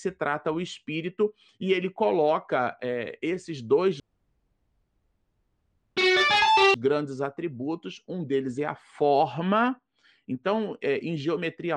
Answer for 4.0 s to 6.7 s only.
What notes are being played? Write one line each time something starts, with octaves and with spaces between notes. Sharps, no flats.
F#4
D5
G#4
A5
G4